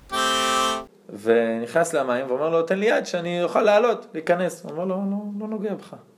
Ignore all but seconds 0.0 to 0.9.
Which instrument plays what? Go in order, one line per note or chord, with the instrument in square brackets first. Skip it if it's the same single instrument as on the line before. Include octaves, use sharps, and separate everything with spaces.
[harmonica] A3 C4 G4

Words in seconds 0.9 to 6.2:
ונכנס למים ואומר לו תן לי יד שאני אוכל לעלות, להיכנס. הוא אומר לו לא, לא נוגע בך.